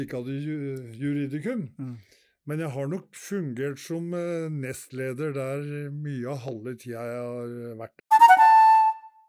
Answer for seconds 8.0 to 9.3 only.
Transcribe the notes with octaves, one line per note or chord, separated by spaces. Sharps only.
A5
A#5
F#5
A5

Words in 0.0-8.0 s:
jeg ikke hadde juridikum. juridikum. Men jeg har nok fungert som eh, nestleder der mye av halve tida jeg har vært